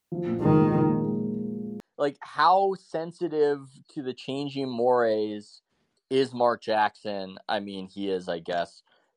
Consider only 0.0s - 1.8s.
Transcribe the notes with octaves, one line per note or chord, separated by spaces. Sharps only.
F3
A#2
D#3 G#3
A#2
F3
A#2
G#3